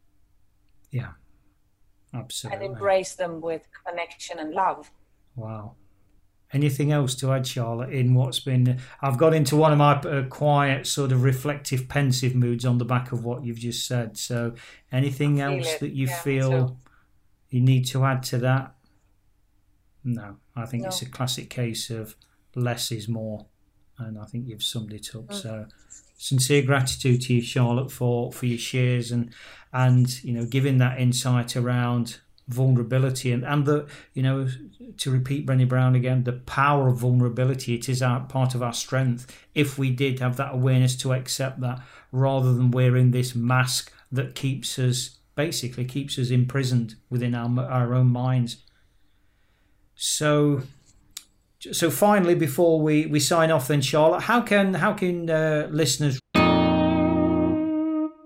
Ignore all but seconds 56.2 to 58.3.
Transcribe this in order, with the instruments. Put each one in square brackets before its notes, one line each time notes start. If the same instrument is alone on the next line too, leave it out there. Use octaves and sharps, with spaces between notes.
[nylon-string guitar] F2 A#2 [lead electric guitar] D#4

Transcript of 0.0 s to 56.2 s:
Yeah, Absolutely. and embrace them with connection and love. Wow. Anything else to add, Charlotte, in what's been. I've got into one of my uh, quiet, sort of reflective, pensive moods on the back of what you've just said. So, anything else it. that you Yeah, feel too. you need to add to that? No, I think No. it's a classic case of less is more. And I think you've summed it up. Mm. So, sincere gratitude to you, Charlotte, for, for your shares and, and, you know, giving that insight around vulnerability and, and the, you know, to repeat Brené Brown again, the power of vulnerability. It is our part of our strength if we did have that awareness to accept that rather than wearing this mask that keeps us basically keeps us imprisoned within our, our own minds. So, so finally, before we, we sign off, then Charlotte, how can how can uh, listeners